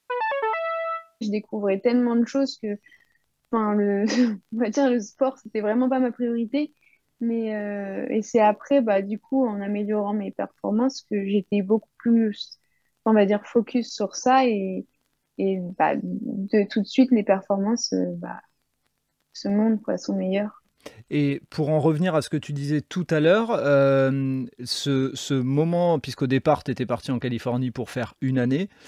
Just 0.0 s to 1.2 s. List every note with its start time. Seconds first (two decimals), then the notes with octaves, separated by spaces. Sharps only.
0.10 B4
0.21 A5
0.31 C#5
0.42 A4
0.53 E5